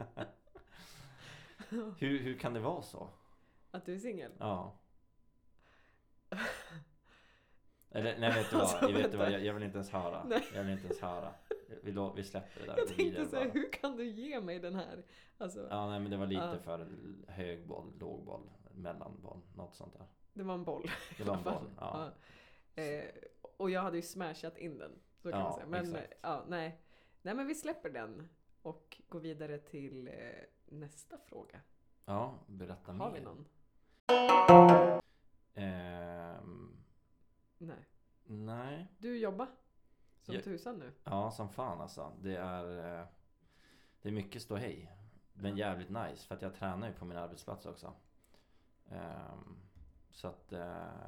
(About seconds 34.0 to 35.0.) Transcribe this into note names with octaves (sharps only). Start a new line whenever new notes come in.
B3
F#3
F3 F#3
B2